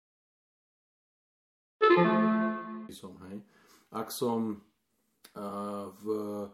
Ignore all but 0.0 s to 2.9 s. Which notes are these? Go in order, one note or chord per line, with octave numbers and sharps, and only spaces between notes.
A4
F4
F3
A3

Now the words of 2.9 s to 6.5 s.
som. Hej ak som v